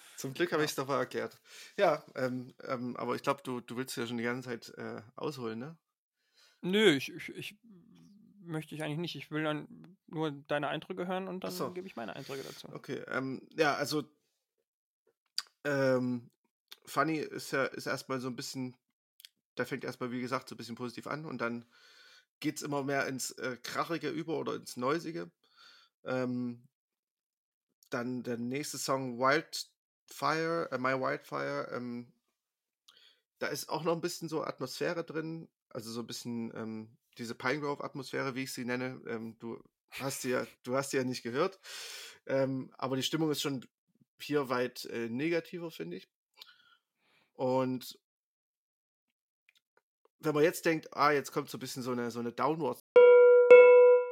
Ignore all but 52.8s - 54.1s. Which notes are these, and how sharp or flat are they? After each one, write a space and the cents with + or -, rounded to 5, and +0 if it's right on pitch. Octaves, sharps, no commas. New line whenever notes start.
B4 -15
B4 -5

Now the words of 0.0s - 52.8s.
zum Glück habe Ja. ich es doch mal erklärt. Ja, ähm, ähm, aber ich glaube, du, du willst ja schon die ganze Zeit äh, ausholen, ne? Nö, ich, ich, ich möchte ich eigentlich nicht. Ich will dann nur deine Eindrücke hören und dann so. gebe ich meine Eindrücke dazu. Okay, ähm, ja, also ähm, Funny ist ja ist erstmal so ein bisschen, da fängt erstmal, wie gesagt, so ein bisschen positiv an und dann geht es immer mehr ins äh, Krachige über oder ins Neusige. Ähm, dann der nächste Song Wildfire, äh, My Wildfire, ähm, da ist auch noch ein bisschen so Atmosphäre drin, also so ein bisschen diese Pinegrove-Atmosphäre, wie ich sie nenne. Ähm, du hast sie ja, du hast sie ja nicht gehört, ähm, aber die Stimmung ist schon hier weit äh, negativer, finde ich. Und wenn man jetzt denkt, ah, jetzt kommt so ein bisschen so eine, so eine Downward